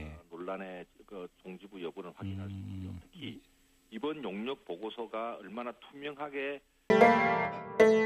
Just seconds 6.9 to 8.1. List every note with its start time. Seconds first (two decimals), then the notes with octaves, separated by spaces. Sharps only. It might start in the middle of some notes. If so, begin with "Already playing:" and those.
Already playing: G3 A3
7.01 A#3
7.80 A3